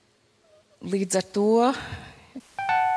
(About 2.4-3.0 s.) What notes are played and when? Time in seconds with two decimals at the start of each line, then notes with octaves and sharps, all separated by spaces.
2.59 G5
2.69 F#5 A5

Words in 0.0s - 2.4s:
Līdz ar to